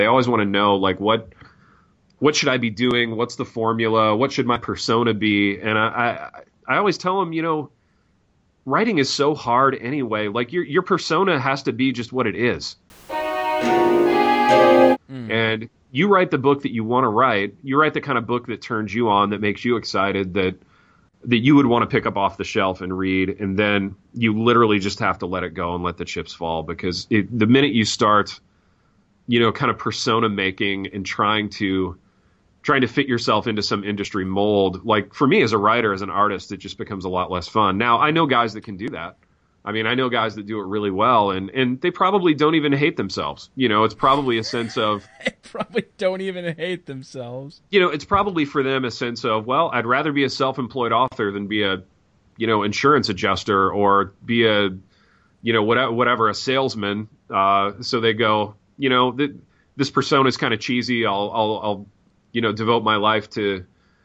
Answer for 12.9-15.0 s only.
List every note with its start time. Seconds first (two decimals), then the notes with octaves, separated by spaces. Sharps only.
13.10 D#4 F#4
13.61 D#2 G#2 B3 D4 F4 A#4
14.06 G4 G#4 G#5
14.49 A#2 C4 D#4 C5 D5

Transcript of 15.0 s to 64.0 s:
Mm. And you write the book that you want to write. You write the kind of book that turns you on, that makes you excited, that that you would want to pick up off the shelf and read, and then you literally just have to let it go and let the chips fall because it, the minute you start, you know, kind of persona making and trying to trying to fit yourself into some industry mold, like for me as a writer, as an artist, it just becomes a lot less fun. Now I know guys that can do that. I mean, I know guys that do it really well, and and they probably don't even hate themselves. You know, it's probably a sense of they probably don't even hate themselves. You know, it's probably for them a sense of well, I'd rather be a self-employed author than be a, you know, insurance adjuster or be a, you know, whatever, whatever a salesman. Uh, so they go, you know, th- this persona is kind of cheesy. I'll, I'll, I'll, you know, devote my life to